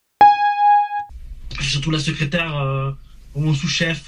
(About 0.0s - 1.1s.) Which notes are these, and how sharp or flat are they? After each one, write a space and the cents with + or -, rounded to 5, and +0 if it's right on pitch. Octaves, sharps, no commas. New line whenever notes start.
G#5 -15